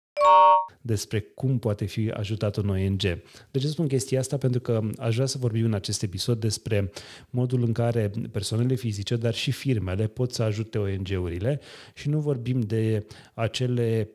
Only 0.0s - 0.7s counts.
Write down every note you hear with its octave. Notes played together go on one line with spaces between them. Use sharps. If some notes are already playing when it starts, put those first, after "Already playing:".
D5 A#5 C#6